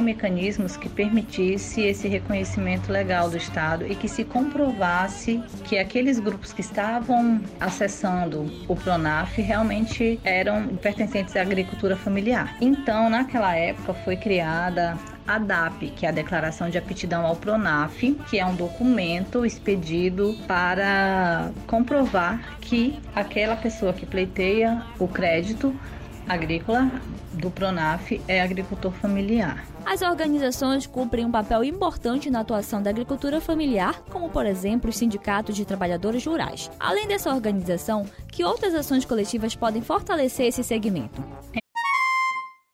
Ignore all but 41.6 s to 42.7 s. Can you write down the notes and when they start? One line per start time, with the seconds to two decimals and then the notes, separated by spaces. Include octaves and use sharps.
41.76 A#5
41.84 C#6
41.93 C6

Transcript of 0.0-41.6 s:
mecanismos que permitisse esse reconhecimento legal do Estado e que se comprovasse que aqueles grupos que estavam acessando o Pronaf realmente eram pertencentes à agricultura familiar. Então, naquela época foi criada a DAP, que é a Declaração de Aptidão ao Pronaf, que é um documento expedido para comprovar que aquela pessoa que pleiteia o crédito agrícola do Pronaf é agricultor familiar. As organizações cumprem um papel importante na atuação da agricultura familiar, como por exemplo os sindicatos de trabalhadores rurais. Além dessa organização, que outras ações coletivas podem fortalecer esse segmento? É